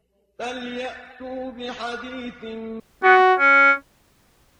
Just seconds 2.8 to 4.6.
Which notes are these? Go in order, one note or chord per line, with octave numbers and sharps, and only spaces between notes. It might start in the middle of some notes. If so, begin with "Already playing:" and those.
B3 F#4
C#4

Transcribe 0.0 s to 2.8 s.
فليأتوا بحديث